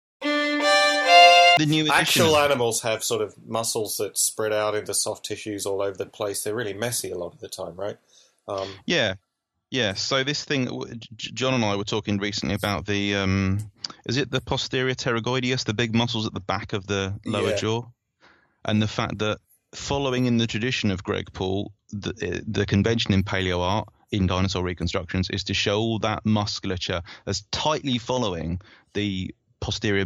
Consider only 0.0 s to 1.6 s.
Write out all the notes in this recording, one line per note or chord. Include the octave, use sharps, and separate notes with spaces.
D4
D5 G5
C5 F5